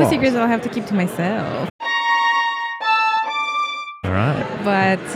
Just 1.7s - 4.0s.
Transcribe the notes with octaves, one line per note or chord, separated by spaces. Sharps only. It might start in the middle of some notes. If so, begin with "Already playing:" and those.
A#5 C#6 A#6
A5 E6
D6